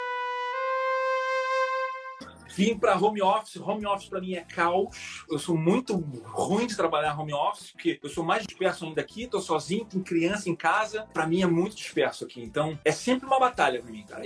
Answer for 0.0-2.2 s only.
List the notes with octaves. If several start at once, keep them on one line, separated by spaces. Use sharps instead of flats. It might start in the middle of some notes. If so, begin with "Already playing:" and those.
Already playing: B4
C5